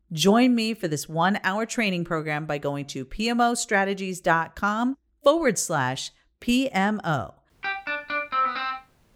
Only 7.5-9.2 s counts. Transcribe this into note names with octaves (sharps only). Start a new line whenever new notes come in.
G4
D4
D4
C4
B3
C4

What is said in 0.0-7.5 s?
Join me for this one hour training program by going to PMOstrategies.com forward slash PMO.